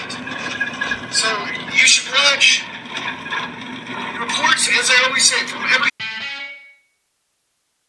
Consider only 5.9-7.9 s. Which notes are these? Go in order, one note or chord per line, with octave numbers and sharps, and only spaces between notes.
A3
C#4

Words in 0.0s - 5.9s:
it. So you should watch reports, as I always say, from every